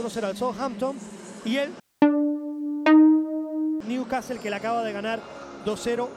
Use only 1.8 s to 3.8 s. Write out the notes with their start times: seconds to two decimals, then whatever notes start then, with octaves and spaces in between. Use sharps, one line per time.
2.02 D4
2.86 D#4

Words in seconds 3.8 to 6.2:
Newcastle que le acaba de ganar 2-0